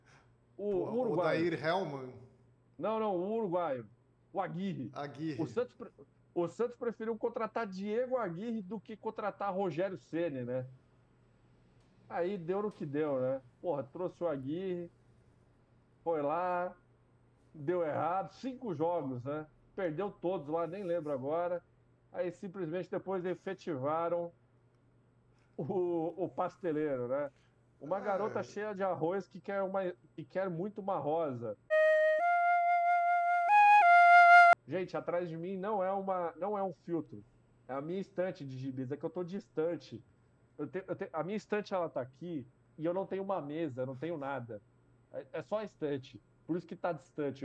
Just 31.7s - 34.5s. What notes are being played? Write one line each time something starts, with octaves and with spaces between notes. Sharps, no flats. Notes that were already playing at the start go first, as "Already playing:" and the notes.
Already playing: D#5
F5
G#5
F5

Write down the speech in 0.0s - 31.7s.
O, o Uruguai. Dair Hellman. Não, não, o uruguaio. O Aguirre. Aguirre. O Santos, o Santos preferiu contratar Diego Aguirre do que contratar Rogério Ceni, né? Aí deu no que deu, né? Porra, trouxe o Aguirre, foi lá, deu errado, cinco jogos, né? Perdeu todos lá, nem lembro agora. Aí simplesmente depois efetivaram o, o pasteleiro, né? Uma garota é. cheia de arroz que quer, uma, que quer muito uma rosa.